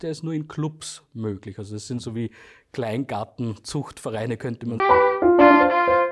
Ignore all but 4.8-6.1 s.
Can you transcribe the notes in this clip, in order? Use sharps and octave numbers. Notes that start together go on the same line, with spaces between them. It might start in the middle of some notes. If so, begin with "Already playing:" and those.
Already playing: G4
B4 B5
F4 F5
D4 F4 D5
D4 D5
C5
F4
C5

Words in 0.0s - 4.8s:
Der ist nur in Clubs möglich. Also das sind so wie Kleingartenzuchtvereine, könnte man mhm.